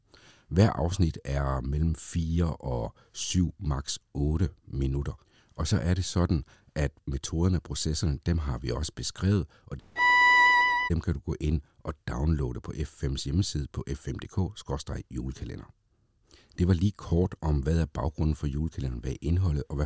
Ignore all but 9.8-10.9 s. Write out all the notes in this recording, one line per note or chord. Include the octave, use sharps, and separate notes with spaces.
B5